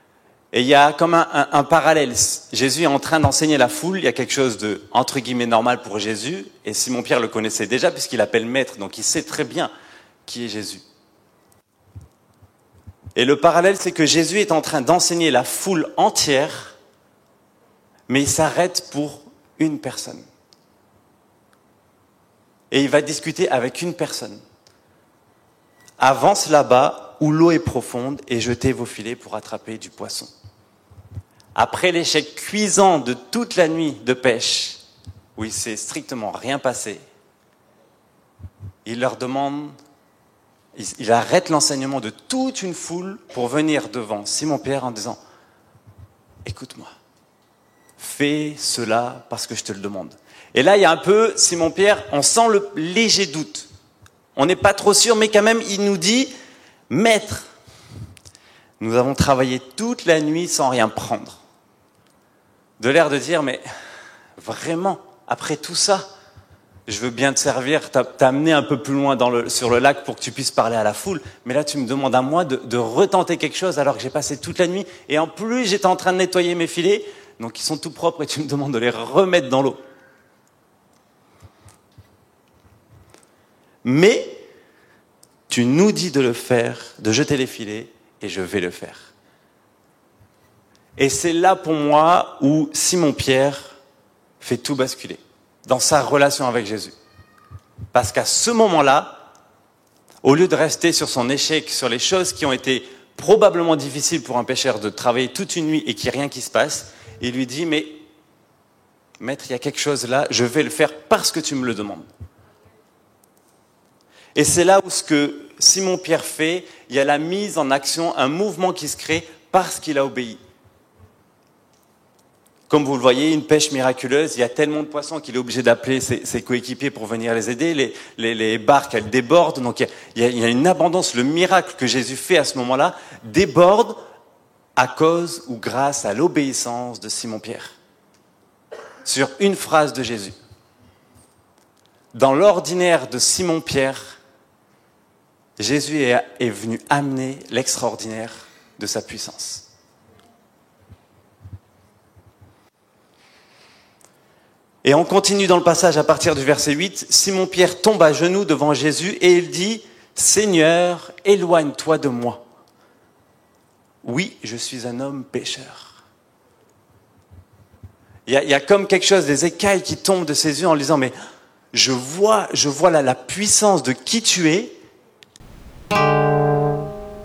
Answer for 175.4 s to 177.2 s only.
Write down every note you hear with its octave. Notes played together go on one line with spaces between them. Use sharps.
D3 G#3 G4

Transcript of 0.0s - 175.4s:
Et il y a comme un, parallèle. Jésus est en train d'enseigner la foule. Il y a quelque chose de, entre guillemets, normal pour Jésus. Et Simon-Pierre le connaissait déjà puisqu'il appelle maître. Donc il sait très bien qui est Jésus. Et le parallèle, c'est que Jésus est en train d'enseigner la foule entière, mais il s'arrête pour une personne. Et il va discuter avec une personne. Avance là-bas où l'eau est profonde et jetez vos filets pour attraper du poisson. Après l'échec cuisant de toute la nuit de pêche, où il s'est strictement rien passé, il leur demande, il arrête l'enseignement de toute une foule pour venir devant Simon-Pierre en disant, écoute-moi, fais cela parce que je te le demande. Et là, il y a un peu, Simon-Pierre, on sent le léger doute. On n'est pas trop sûr, mais quand même, il nous dit, Maître, nous avons travaillé toute la nuit sans rien prendre. De l'air de dire, mais vraiment, après tout ça, je veux bien te servir, t'amener un peu plus loin sur le lac pour que tu puisses parler à la foule, mais là tu me demandes à moi de retenter quelque chose alors que j'ai passé toute la nuit et en plus j'étais en train de nettoyer mes filets, donc ils sont tout propres et tu me demandes de les remettre dans l'eau. Mais tu nous dis de le faire, de jeter les filets, et je vais le faire. Et c'est là pour moi où Simon-Pierre fait tout basculer, dans sa relation avec Jésus. Parce qu'à ce moment-là, au lieu de rester sur son échec, sur les choses qui ont été probablement difficiles pour un pêcheur de travailler toute une nuit et qu'il n'y a rien qui se passe, il lui dit, mais maître, il y a quelque chose là, je vais le faire parce que tu me le demandes. Et c'est là où ce que Simon-Pierre fait, il y a la mise en action, un mouvement qui se crée parce qu'il a obéi. Comme vous le voyez, une pêche miraculeuse, il y a tellement de poissons qu'il est obligé d'appeler ses, coéquipiers pour venir les aider. Les, barques, elles débordent. Donc il y, a, une abondance. Le miracle que Jésus fait à ce moment-là déborde à cause ou grâce à l'obéissance de Simon-Pierre. Sur une phrase de Jésus. Dans l'ordinaire de Simon-Pierre, Jésus est, venu amener l'extraordinaire de sa puissance. Et on continue dans le passage à partir du verset 8. Simon-Pierre tombe à genoux devant Jésus et il dit, Seigneur, éloigne-toi de moi. Oui, je suis un homme pécheur. Il y, a, comme quelque chose, des écailles qui tombent de ses yeux en lui disant, mais je vois, je vois là la puissance de qui tu es